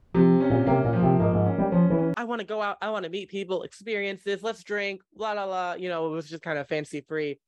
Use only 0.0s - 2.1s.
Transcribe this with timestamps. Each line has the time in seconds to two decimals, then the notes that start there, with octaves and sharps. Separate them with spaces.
0.14 C3 F3
0.40 C#4
0.50 A#2
0.67 C3 A#3
0.84 A#2
0.93 F3
1.02 C3
1.19 G#2 A#3
1.33 G#2
1.45 C#4
1.58 G3
1.72 F3 C#4
1.90 E3
1.98 C#4